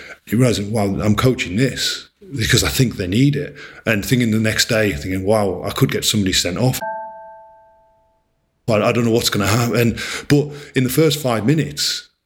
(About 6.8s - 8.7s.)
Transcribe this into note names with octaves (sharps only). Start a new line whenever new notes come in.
E5 A5 G6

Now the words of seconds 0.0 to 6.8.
You realise, well, I'm coaching this because I think they need it. And thinking the next day, thinking, wow, I could get somebody sent off.